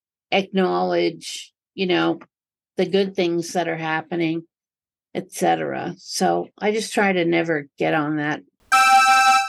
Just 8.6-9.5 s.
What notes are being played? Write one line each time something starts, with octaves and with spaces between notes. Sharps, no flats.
G5 E6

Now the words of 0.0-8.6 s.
acknowledge, you know, the good things that are happening. etc. So I just try to never get on that